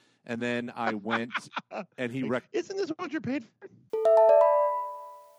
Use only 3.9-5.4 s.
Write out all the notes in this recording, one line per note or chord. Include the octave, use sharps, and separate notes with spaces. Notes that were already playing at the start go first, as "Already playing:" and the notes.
A4
E5
A5
D5
B5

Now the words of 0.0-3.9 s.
And then I went, and he rec- Isn't this what you're paid for?